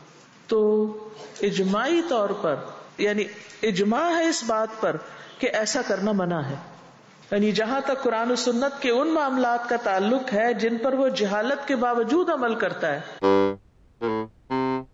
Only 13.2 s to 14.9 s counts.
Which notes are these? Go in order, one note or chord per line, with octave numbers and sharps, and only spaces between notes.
G2
A#2
A2
C3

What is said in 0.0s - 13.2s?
تو اجماعی طور پر یعنی اجماع ہے اس بات پر کہ ایسا کرنا منع ہے۔ یعنی جہاں تک قرآن و سنت کے ان معاملات کا تعلق ہے جن پر وہ جہالت کے باوجود عمل کرتا ہے،